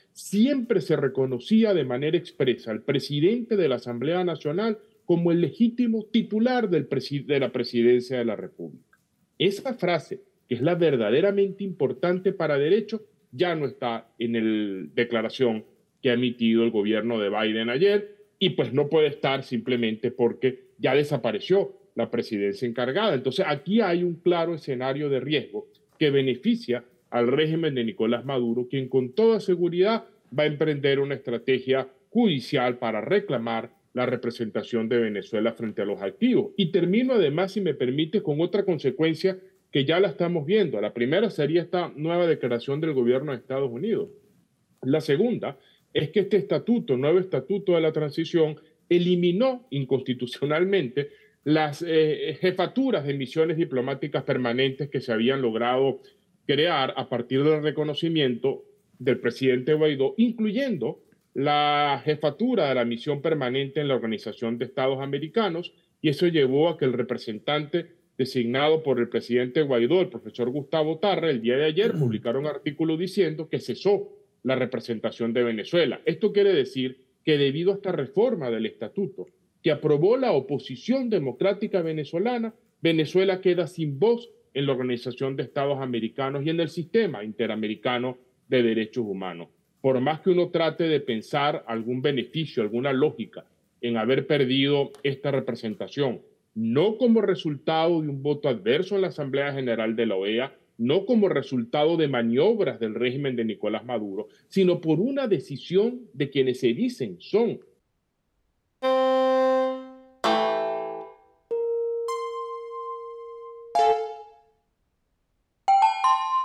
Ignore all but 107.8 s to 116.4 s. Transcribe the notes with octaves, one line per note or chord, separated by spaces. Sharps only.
C4
E3 A3 G4
A#4
C6
A4 F5 G#5
G5
A5
C6